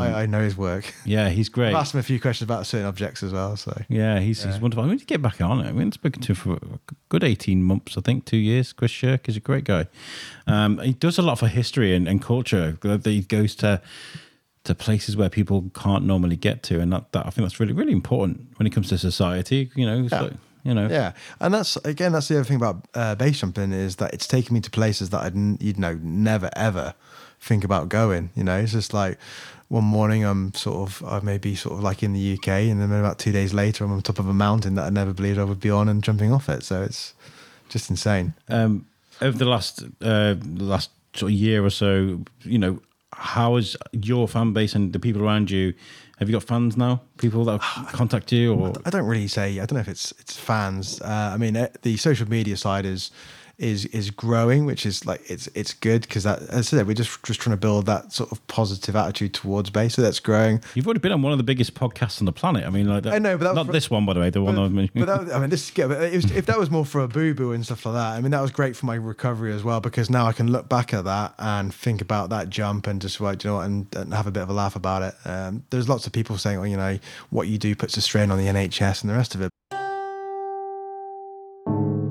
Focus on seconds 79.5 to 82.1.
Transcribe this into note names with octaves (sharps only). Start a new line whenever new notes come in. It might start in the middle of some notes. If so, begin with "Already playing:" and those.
G4
G#2 D3 A3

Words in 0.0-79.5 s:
I, I know his work. yeah, he's great. I've asked him a few questions about certain objects as well. So Yeah, he's he's wonderful. I mean, to get back on it. I mean, spoken to him for a good eighteen months, I think, two years. Chris Shirk is a great guy. Um, he does a lot for history and, and culture. That He goes to to places where people can't normally get to, and that, that I think that's really really important when it comes to society. You know, Yeah. like, you know, Yeah, and that's again that's the other thing about uh, base jumping is that it's taken me to places that I'd you'd know never ever think about going. You know, it's just like one morning I'm sort of I may be sort of like in the UK, and then about two days later I'm on top of a mountain that I never believed I would be on and jumping off it. So it's just insane. um, over the last uh, last sort of year or so, you know, how is your fan base and the people around you? Have you got fans now? People that contact you, or I don't really say. I don't know if it's it's fans. Uh, I mean, eh, the social media side is is is growing, which is like it's it's good because that as I said, we're just just trying to build that sort of positive attitude towards base. So that's growing. you've already been on one of the biggest podcasts on the planet. I mean, like that, I know, but that not for- this one, by the way. The one I was mentioning. But that, I mean, this yeah, but it was, if that was more for a boo boo and stuff like that, I mean, that was great for my recovery as well because now I can look back at that and think about that jump and just like you know and, and have a bit of a laugh about it. Um, there's lots of people saying, oh, you know, what you do puts a strain on the NHS and the rest of it.